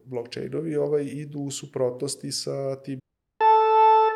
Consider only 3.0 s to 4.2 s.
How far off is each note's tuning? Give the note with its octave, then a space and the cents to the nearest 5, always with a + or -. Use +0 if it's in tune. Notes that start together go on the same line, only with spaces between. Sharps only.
A4 +0 A5 -5